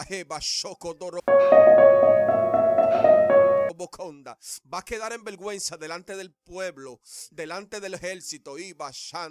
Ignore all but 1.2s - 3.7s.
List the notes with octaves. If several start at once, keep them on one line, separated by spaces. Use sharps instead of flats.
C#5
D#5
D#5
C#5
D#5
E5
E5
E5
E5
D#5
C#5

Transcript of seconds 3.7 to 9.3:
quedar en vergüenza delante del pueblo, delante del ejército, y